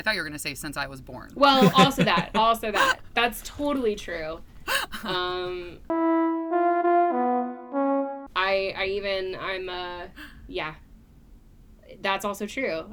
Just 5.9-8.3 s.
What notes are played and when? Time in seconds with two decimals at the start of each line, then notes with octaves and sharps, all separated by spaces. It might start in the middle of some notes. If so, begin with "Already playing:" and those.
Already playing: E4
6.52 F4
6.83 F4
7.12 B3
7.74 C#4